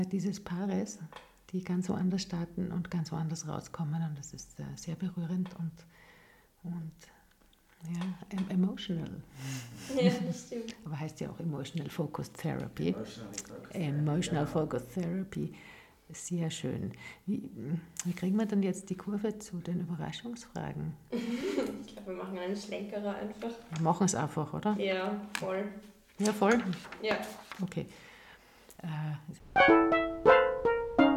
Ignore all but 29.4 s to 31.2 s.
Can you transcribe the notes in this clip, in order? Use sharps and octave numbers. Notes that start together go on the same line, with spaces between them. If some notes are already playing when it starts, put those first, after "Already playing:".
C#5 F#5 G5
E4 A4
E5
A4 B4 C5 F5
A#4
C#4 D#4 F5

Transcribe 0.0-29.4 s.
dieses Paares, die ganz woanders starten und ganz woanders rauskommen. Und das ist äh, sehr berührend und, und ja, em- emotional. Ja, das stimmt. Aber heißt ja auch Emotional Focus Therapy. Emotionally focused. Emotional Ja. Focus Therapy. Sehr schön. Wie, wie kriegen wir dann jetzt die Kurve zu den Überraschungsfragen? Ich glaube, wir machen einen Schlenkerer einfach. Wir machen es einfach, oder? Ja, voll. Ja, voll. Ja. Okay. Äh, es